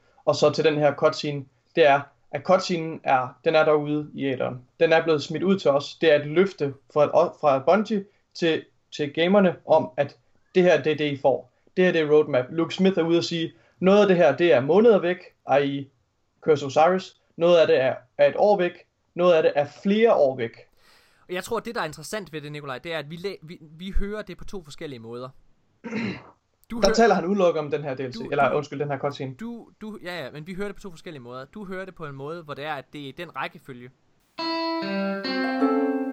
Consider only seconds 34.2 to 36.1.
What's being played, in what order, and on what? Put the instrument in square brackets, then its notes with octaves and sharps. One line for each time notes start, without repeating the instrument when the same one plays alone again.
[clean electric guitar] E4
G3
[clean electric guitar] C4 [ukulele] F#4
[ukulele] F5
C#4 A4 F5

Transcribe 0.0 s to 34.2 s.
og så til den her cutscene, det er, at cutscenen er, den er derude i æderen. Den er blevet smidt ud til os. Det er et løfte fra, fra Bungie til, til gamerne om, at det her det er det, I får. Det her det er roadmap. Luke Smith er ude og sige, noget af det her, det er måneder væk, i Curse Osiris. Noget af det er, er et år væk. Noget af det er flere år væk. Og jeg tror, at det, der er interessant ved det, Nikolaj, det er, at vi, læ- vi, vi hører det på to forskellige måder. Du, Der hører, taler han udelukkende om den her DLC. Du- eller undskyld, den her cutscene. du, du, ja, ja, men vi hører det på to forskellige måder. Du hører det på en måde, hvor det er, at det er den rækkefølge,